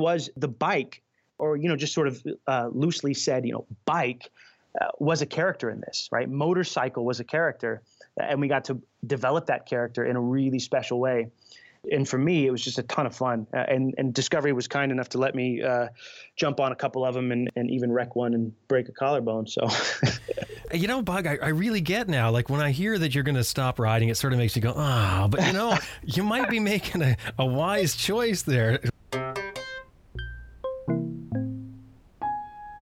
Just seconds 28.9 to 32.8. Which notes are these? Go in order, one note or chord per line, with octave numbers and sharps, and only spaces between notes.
C3
G3
C5
A#1 G6
C5
C3 E3 A#3 E4
A2 C4
G#5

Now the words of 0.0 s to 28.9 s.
was the bike, or you know, just sort of uh, loosely said, you know, bike. Uh, was a character in this, right? Motorcycle was a character, and we got to develop that character in a really special way and for me, it was just a ton of fun. Uh, and and Discovery was kind enough to let me uh, jump on a couple of them and, and even wreck one and break a collarbone. So, you know, Bug, I, I really get now. Like when I hear that you're going to stop riding, it sort of makes me go, ah. Oh, but you know, you might be making a, a wise choice there.